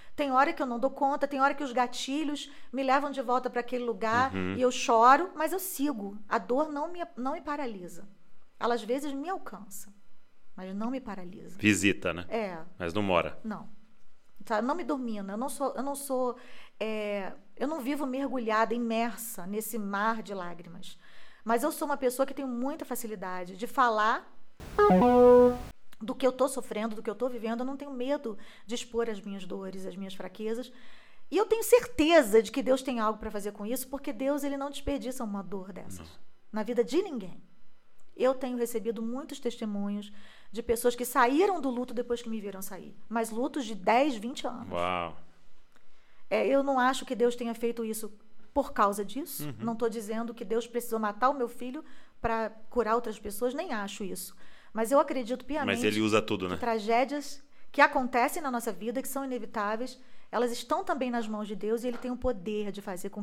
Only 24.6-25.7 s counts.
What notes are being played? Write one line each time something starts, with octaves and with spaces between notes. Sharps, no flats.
G#4
F#3
B3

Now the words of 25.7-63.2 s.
do que eu estou sofrendo, do que eu estou vivendo. Eu não tenho medo de expor as minhas dores, as minhas fraquezas. E eu tenho certeza de que Deus tem algo para fazer com isso, porque Deus ele não desperdiça uma dor dessas não. na vida de ninguém. Eu tenho recebido muitos testemunhos de pessoas que saíram do luto depois que me viram sair, mas lutos de 10, 20 anos. Uau. É, eu não acho que Deus tenha feito isso por causa disso. Uhum. Não estou dizendo que Deus precisou matar o meu filho para curar outras pessoas, nem acho isso. Mas eu acredito piamente Mas ele usa tudo, né? tragédias que acontecem na nossa vida, que são inevitáveis, elas estão também nas mãos de Deus e ele tem o poder de fazer com